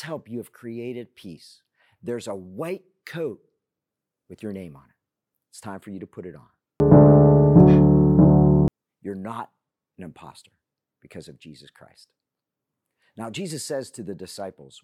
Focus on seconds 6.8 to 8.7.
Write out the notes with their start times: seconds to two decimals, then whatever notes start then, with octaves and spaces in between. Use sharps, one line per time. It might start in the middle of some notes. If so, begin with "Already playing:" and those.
Already playing: D2 D3 G#3 D4
6.91 D2 D3 G#3 D4
7.55 D2 D3 F#3
8.19 D2 D3 F#3